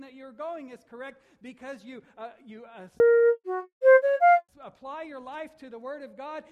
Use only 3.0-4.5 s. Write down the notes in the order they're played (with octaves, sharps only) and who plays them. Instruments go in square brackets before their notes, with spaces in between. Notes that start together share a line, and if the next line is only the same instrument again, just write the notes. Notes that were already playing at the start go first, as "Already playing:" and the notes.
Already playing: [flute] A#4
F#4
C5
C#5
F5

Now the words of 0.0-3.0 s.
that you're going is correct because you, uh, you uh,